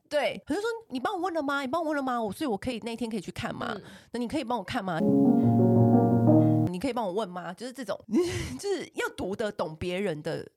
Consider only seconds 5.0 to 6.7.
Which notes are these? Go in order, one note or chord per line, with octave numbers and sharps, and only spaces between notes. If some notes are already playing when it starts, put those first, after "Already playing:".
Already playing: F3 G#3 C#4
C#3
A#3
A#2
F#3
A#2
A#3
A#2
D#3 D#5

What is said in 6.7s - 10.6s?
你可以帮我问吗？就是这种，就是要读得懂别人的。